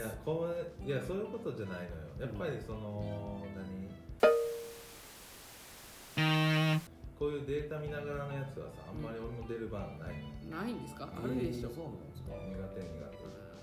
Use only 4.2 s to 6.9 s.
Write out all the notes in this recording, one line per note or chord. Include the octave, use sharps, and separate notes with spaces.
A#4 D5 D#5
D#3